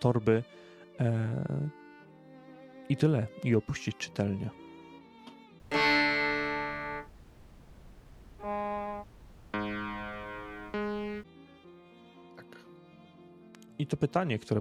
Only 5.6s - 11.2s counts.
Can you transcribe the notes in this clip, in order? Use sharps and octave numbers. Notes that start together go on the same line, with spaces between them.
D3 A3
G#3
G#2
G#3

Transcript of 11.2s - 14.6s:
Tak. I to pytanie, które